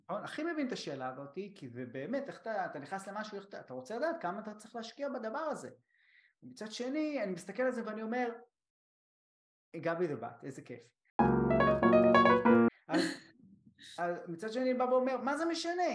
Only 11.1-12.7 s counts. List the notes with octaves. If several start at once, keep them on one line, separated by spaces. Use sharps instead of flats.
C#2 C#3 F#3 A#3 G#5
E5
C#5
D#5
A#2 F#3 A#3 C#5
D#5
D#5
C#5
C#5
B4
A#2 A#3 B4